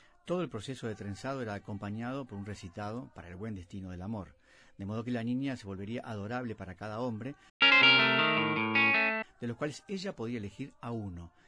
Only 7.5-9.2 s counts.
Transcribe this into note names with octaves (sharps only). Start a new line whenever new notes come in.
C#4 A#4
C5
C3 A#4
A3
D#3
A2
A2
C#4
A3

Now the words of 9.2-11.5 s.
de los cuales ella podía elegir a uno,